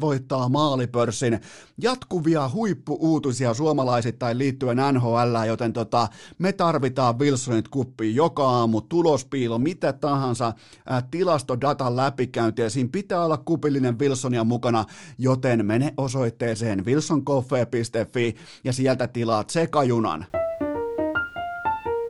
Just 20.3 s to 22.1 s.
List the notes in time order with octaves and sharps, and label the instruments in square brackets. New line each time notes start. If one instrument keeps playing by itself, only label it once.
[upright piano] E5
D4
A#4
D#4
F6
F5
A5
A#4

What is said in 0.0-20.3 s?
voittaa maalipörssin. Jatkuvia huippuuutisia suomalaisittain liittyen NHL, joten tota, me tarvitaan Wilsonit kuppi joka aamu, tulospiilo, mitä tahansa, ää, tilastodatan läpikäyntiä. Siinä pitää olla kupillinen Wilsonia mukana, joten mene osoitteeseen Wilson wilsoncoffee.fi ja sieltä tilaat sekajunan.